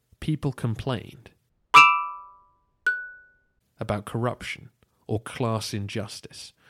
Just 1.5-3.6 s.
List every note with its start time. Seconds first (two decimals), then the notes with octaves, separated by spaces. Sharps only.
1.74 B5 D6 E6 D7 E7 F7
2.87 F#6